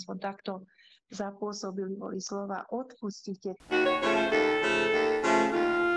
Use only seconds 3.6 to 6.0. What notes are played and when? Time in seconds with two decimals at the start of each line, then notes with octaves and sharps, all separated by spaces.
3.70 D#2 F#4
3.85 C#5
4.01 C#3 F3 A3 C#5
4.16 C5
4.31 D#2 A4
4.61 C#3 F3 A3
4.92 D#2
5.23 C#3 F3 A3
5.52 D#2 F4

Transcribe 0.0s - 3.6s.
aspoň takto zapôsobili, boli slova odpustite